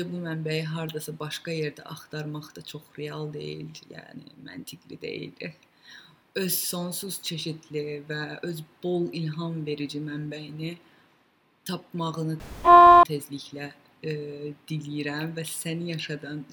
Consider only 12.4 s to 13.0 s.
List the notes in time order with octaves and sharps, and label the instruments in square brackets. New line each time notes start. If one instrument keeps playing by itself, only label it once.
[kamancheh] F4